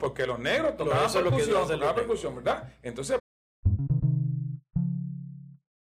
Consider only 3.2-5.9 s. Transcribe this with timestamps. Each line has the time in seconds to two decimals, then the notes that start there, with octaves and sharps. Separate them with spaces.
3.65 F2 G#2
3.79 C#3
3.90 C3 D#3
4.02 C3 D#3
4.76 C#3 F3